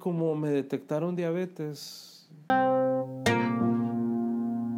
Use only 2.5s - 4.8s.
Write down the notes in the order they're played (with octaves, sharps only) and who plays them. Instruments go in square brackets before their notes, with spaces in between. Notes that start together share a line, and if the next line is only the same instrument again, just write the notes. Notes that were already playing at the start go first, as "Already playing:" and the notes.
Already playing: [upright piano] C3 [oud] C4
[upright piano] A#2 [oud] A#3
[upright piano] A#2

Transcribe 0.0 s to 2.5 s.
como me detectaron diabetes